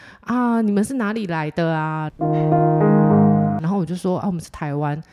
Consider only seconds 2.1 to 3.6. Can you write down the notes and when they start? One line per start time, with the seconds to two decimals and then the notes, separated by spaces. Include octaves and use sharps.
2.21 D#3 F4
2.52 F4
2.81 G#3
3.10 G#2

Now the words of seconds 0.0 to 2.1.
啊，你们是哪里来的啊？